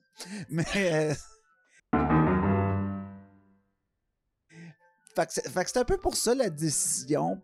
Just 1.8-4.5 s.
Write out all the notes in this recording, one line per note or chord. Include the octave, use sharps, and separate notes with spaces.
D2 D3
D#2 D#3
F#2 F#3
G2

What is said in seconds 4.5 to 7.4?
fait que c'est un peu pour ça la décision.